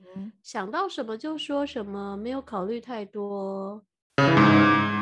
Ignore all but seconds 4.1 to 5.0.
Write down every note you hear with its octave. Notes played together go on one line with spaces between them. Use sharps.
C#3
E3
G#2